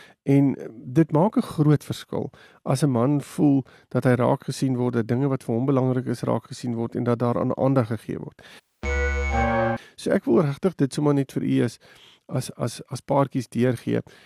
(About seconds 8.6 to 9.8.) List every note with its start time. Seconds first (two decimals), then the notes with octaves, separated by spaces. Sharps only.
8.83 C#2 B4 C#7
9.31 A#2 C#5 G5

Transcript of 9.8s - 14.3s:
So ek wil regtig dit sommer net vir u is as as as paartjies deurgee